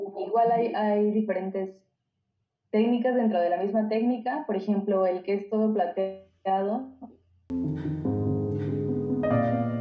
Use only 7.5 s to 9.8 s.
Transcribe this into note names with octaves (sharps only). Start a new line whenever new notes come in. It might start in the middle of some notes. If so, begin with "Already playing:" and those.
Already playing: F2
D#3
D#3
G#2
D#3
D3
G#3
B3
B3
D#5
A#2 D5 F5
B3